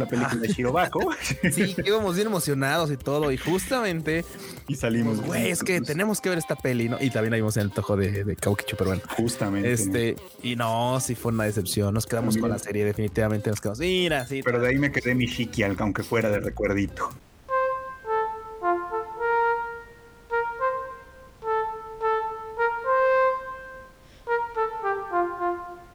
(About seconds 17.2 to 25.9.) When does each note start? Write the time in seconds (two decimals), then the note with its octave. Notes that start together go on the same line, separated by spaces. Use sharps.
17.50 C5
18.07 A4
18.63 F4
18.92 A4
19.19 A#4
20.32 A#4
20.61 C5
21.45 A4
22.02 A4
22.58 A#4
22.87 C5
24.28 A#4
24.56 A4
24.84 G4
25.12 F4
25.40 F4